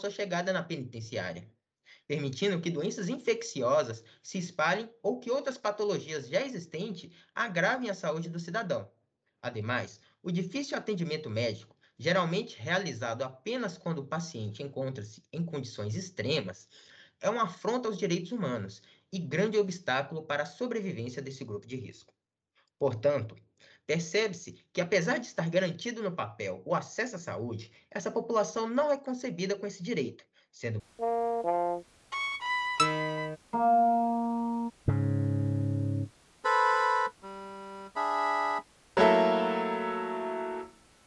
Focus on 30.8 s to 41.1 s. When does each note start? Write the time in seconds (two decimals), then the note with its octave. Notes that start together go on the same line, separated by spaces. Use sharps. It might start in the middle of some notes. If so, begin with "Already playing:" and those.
31.00 A#3
31.44 F3
32.12 C#6
32.42 B5
32.80 D#3 B5 E6
33.53 A#3
34.88 G#2 C#3
36.45 A4 B4 C5 B5
37.23 G3
37.96 D4 G#4 E5 B5
38.97 F#3 A3 A#3 E4 A4 E5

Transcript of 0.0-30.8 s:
sua chegada na penitenciária, permitindo que doenças infecciosas se espalhem ou que outras patologias já existentes agravem a saúde do cidadão. Ademais, o difícil atendimento médico, geralmente realizado apenas quando o paciente encontra-se em condições extremas, é uma afronta aos direitos humanos e grande obstáculo para a sobrevivência desse grupo de risco. Portanto, percebe-se que, apesar de estar garantido no papel o acesso à saúde, essa população não é concebida com esse direito, sendo